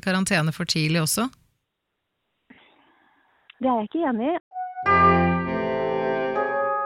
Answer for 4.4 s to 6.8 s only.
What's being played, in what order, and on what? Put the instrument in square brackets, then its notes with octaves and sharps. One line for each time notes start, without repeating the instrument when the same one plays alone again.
[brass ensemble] F#5
[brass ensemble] F2 [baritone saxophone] C3 [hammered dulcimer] G4
[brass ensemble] A1 A3 [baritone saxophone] C3
[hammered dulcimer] G#4 [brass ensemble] C#5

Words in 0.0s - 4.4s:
karantene for tidlig også. Det er jeg ikke enig i.